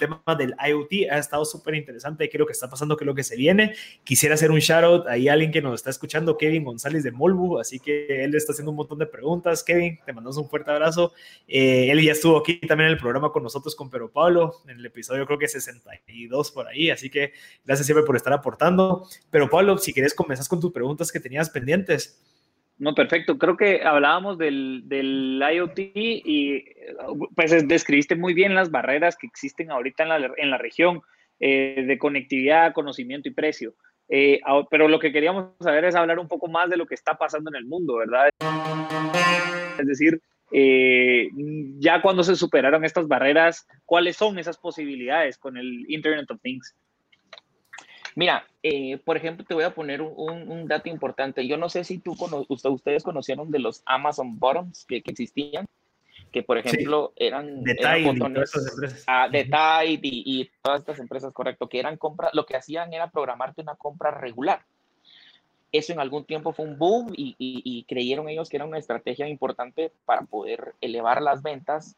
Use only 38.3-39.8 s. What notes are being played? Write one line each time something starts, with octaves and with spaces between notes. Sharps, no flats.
D#3
D#3
D#3
F3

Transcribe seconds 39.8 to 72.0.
Es decir, eh, ya cuando se superaron estas barreras, ¿cuáles son esas posibilidades con el Internet of Things? Mira, eh, por ejemplo, te voy a poner un, dato importante. Yo no sé si tú ustedes conocieron de los Amazon Bottoms que, existían, que por ejemplo eran, de botones, ah, de y, y, todas estas empresas, correcto, que eran compras, lo que hacían era programarte una compra regular eso en algún tiempo fue un boom y, creyeron ellos que era una estrategia importante para poder elevar las ventas